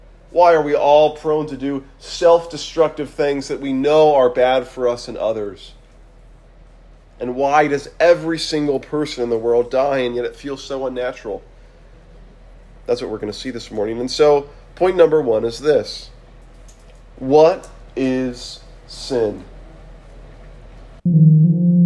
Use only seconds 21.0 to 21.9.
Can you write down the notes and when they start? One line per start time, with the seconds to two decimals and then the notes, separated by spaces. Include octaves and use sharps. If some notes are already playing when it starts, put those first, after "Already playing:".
21.05 F3
21.13 D#3
21.44 F3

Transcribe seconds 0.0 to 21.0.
Why are we all prone to do self destructive things that we know are bad for us and others? And why does every single person in the world die and yet it feels so unnatural? That's what we're going to see this morning. And so, point number one is this What is sin?